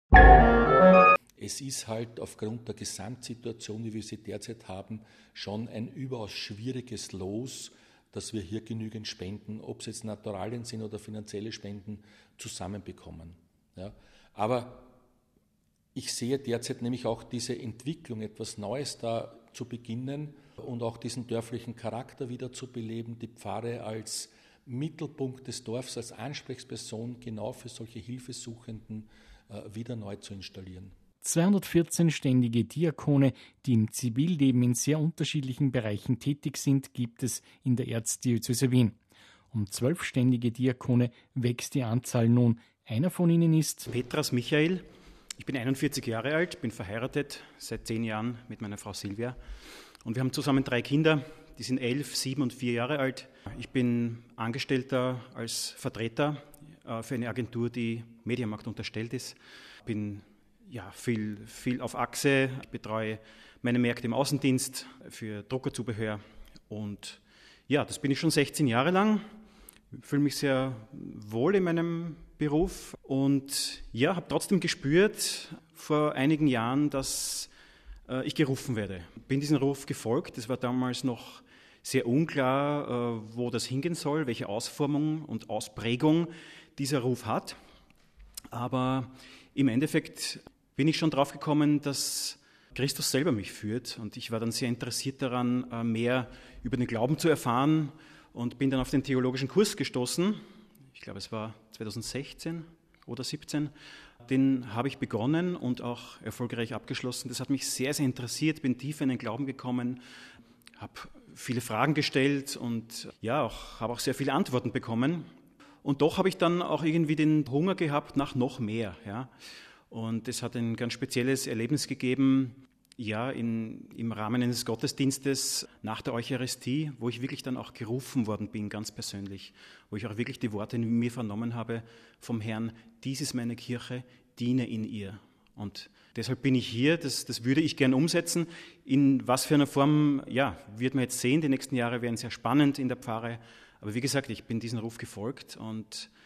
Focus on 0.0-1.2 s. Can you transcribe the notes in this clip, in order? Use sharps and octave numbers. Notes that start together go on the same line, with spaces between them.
G#1 D2 C3 D#3 F#5 G#6
A#2 D#3 A#3
C3 A4
F#3
F#2 C#5 D#6